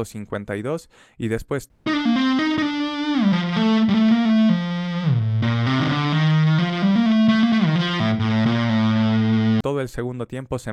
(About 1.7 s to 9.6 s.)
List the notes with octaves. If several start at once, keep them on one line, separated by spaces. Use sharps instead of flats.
D#4
D4
A#3
C4
D#4
D#4
D4
G3
F3
A3
G3
A3
A#3
A3
F3
A#2
A2
A#2
C3
D#3
D3
D#3
F3
G3
A#3
A3
A3
A#3
A3
D#3
F3
A2
A2
A#2
A2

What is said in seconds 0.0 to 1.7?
52, y después